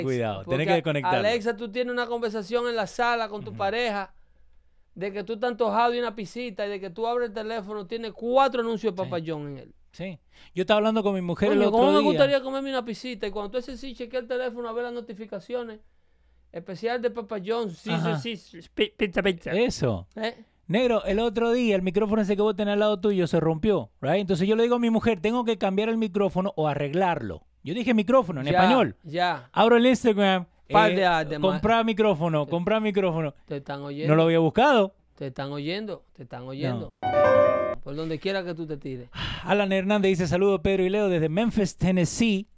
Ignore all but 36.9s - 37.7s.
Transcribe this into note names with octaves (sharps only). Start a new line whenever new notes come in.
F#5
D5
C5
D5
D#5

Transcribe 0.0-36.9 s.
cuidado, porque tenés que desconectarlo. Alexa, tú tienes una conversación en la sala con tu pareja de que tú estás antojado de una pisita y de que tú abres el teléfono, tiene cuatro anuncios de Papa John en él. Sí. Yo estaba haando con mi mujer el otro ¿cómo me día. gustaría comerme una pisita? Y cuando tú haces sí, chequea el teléfono a ver las notificaciones. Especial de Papa John. Sí, sí, sí. pi- Pizza, pizza. Eso. ¿Eh? Negro, el otro día el micrófono ese que vos tenés al lado tuyo se rompió, right? Entonces yo le digo a mi mujer, tengo que cambiar el micrófono o arreglarlo. Yo dije micrófono en Ya, español. Ya. Abro el Instagram, Par eh, de- ah, comprar micrófono, comprar micrófono. Te están oyendo. No lo había buscado. Te están oyendo. Te están oyendo.